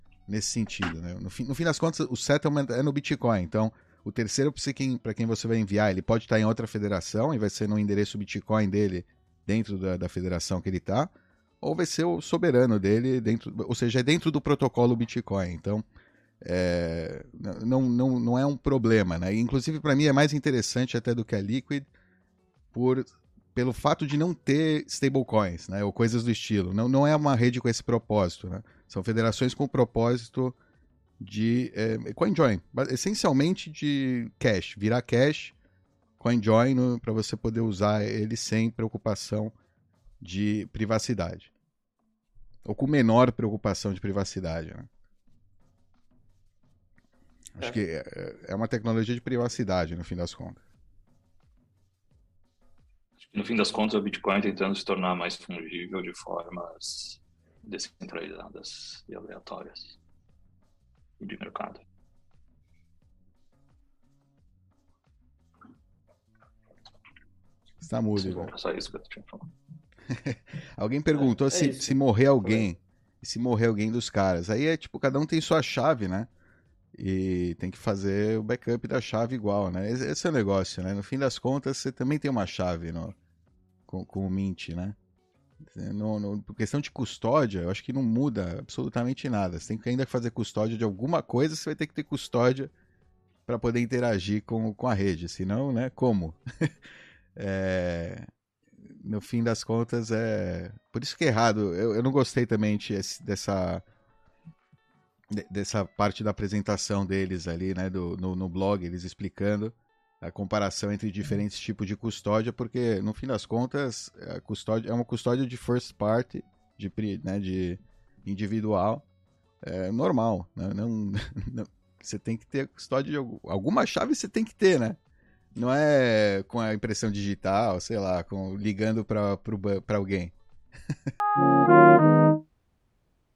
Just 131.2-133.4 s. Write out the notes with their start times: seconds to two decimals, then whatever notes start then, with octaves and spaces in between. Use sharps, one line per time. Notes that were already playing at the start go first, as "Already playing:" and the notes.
Already playing: G#4
131.36 C#3 F3 A#3 C#4
131.66 D#3 F#3 A#3 C#4 F4
131.98 D#3 G#3 B3 D#4